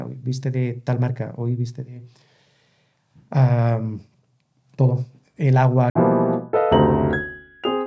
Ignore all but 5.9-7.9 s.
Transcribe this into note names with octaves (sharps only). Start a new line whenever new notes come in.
B2 E3 F3 G3 A#3 B3
A4 B4 D#5 F5
F#1 D2 C3 A3 A#5 F#7
G#6
C4 G#4 F7